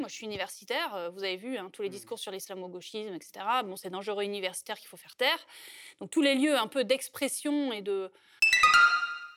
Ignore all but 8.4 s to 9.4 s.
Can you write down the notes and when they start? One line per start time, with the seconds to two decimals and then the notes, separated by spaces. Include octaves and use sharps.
8.42 E7
8.53 B6
8.63 D#6
8.74 F6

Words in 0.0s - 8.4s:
Moi, je suis universitaire, vous avez vu hein, tous les mmh. discours sur l'islamo-gauchisme, etc. Bon, c'est dangereux universitaire qu'il faut faire taire. Donc tous les lieux un peu d'expression et de